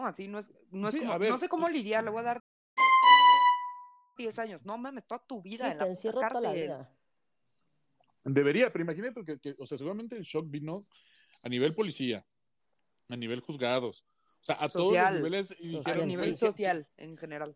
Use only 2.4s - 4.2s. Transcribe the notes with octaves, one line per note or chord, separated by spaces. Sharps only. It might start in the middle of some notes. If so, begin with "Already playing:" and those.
C6
B5